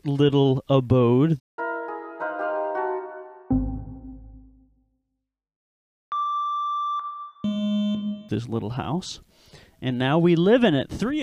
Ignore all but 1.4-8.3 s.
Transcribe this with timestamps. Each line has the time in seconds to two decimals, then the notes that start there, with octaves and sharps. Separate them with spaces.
1.58 E4 A#4
1.88 G#4
2.20 D#4 B4 C5 F5
2.39 G4 F5 C6
2.75 F#4 A5
3.50 G#1 C4
6.12 D6
7.44 G#3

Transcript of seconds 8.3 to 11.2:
this little house. And now we live in it, three